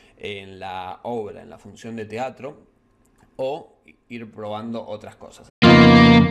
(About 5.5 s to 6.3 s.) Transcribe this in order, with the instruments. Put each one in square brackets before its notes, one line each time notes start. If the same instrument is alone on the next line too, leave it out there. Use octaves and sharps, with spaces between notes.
[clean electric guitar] F2 C#3 [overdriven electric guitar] A#3 [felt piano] B3 D#4 F4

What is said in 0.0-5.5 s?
en la obra, en la función de teatro, o ir probando otras cosas.